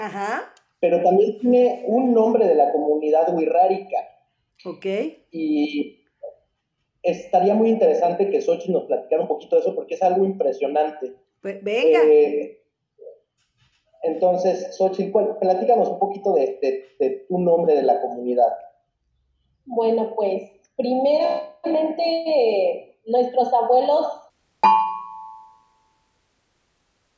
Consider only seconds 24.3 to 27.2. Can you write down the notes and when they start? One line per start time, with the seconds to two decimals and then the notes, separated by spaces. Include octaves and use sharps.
24.63 A5 B5 C#6